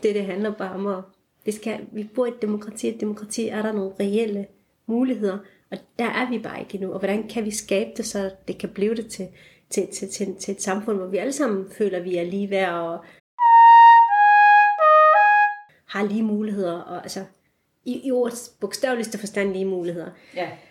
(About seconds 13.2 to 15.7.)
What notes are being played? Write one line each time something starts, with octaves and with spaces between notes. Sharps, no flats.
A#5
G#5
D#5
G#5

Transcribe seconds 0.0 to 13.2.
Det handler bare om at, det skal, vi bor i et demokrati, et demokrati er der nogle reelle muligheder, og der er vi bare ikke endnu. Og hvordan kan vi skabe det, så det kan blive det til, til, til, til, til et samfund, hvor vi alle sammen føler, at vi er lige værd og